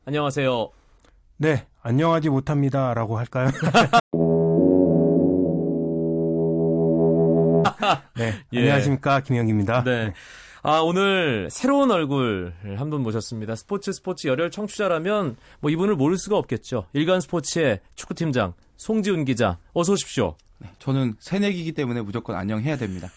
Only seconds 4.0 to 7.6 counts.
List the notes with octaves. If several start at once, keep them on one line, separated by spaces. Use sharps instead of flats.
E2
F#2
E2
F#2
E2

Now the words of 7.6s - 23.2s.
네, 예. 안녕하십니까 김현기입니다. 네. 아, 오늘 새로운 얼굴 한 분 모셨습니다. 스포츠 스포츠 열혈 청취자라면 뭐 이분을 모를 수가 없겠죠. 일간 스포츠의 축구팀장 송지훈 기자. 어서 오십시오. 네, 저는 새내기이기 때문에 무조건 안녕해야 됩니다.